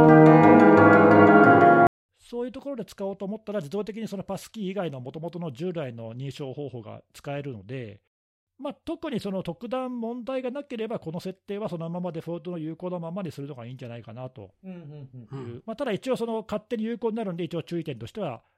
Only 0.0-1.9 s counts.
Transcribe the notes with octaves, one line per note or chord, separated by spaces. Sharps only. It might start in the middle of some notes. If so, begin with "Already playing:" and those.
Already playing: D#3 G3 A#3 D#4
G4
E3
G#2 A#3
G3
G#2 C#4
G2
G#2 C#4
G3
A#2 C#3
C#3